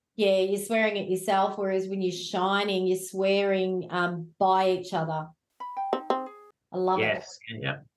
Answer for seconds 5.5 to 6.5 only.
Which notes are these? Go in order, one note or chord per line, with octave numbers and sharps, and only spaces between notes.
B5
G5
C4 D#4
C4 G#4
G#4